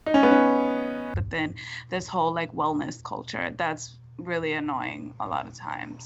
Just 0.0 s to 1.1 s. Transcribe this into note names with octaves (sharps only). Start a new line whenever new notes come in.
D#4
C#4
B3
C#4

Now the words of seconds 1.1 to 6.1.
But then this whole like wellness culture that's really annoying a lot of times.